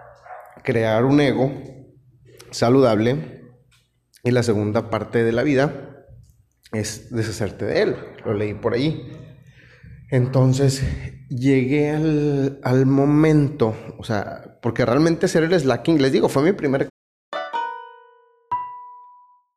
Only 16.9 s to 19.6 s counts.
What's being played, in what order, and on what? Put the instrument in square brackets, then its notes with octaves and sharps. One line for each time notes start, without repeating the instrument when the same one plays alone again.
[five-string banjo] D5 E5 F#5
A#4 B4
[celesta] B5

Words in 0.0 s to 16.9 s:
crear un ego saludable y la segunda parte de la vida es deshacerte de él. Lo leí por ahí. Entonces llegué al, momento, o sea, porque realmente hacer el slacking, les digo, fue mi primera